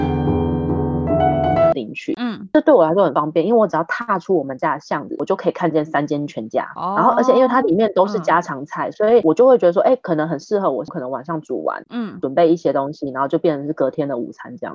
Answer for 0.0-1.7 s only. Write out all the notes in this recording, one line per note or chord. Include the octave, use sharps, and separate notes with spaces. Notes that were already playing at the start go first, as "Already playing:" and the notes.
Already playing: E2 D3 G5
E2 D3
E2 D3
E2 D3 E5
F#5
E5
F#5
E3 E5